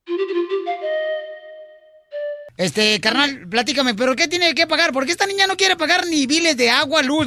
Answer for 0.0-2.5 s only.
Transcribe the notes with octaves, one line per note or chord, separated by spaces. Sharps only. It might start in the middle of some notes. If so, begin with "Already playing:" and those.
F4
G4
G4
F4
G4
F5
D#5
D5